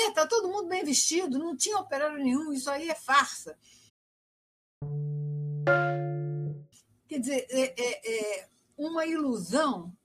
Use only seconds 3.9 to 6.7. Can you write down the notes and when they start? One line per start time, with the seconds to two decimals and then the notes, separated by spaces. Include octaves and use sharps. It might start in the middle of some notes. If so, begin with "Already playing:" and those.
4.82 D3
5.67 F4 C#5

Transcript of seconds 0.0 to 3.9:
está todo mundo bem vestido, não tinha operário nenhum, isso aí é farsa.